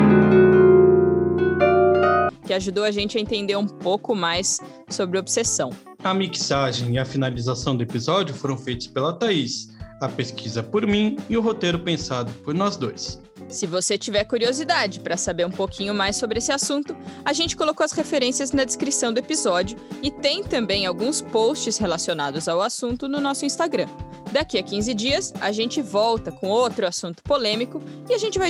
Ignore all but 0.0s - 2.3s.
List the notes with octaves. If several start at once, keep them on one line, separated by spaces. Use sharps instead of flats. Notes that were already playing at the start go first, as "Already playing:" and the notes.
Already playing: F2 D3 G#3 B3 D4 G#4
F#4
F4
F#4
F4
F#4
D5 F5
F5
D#5 F#5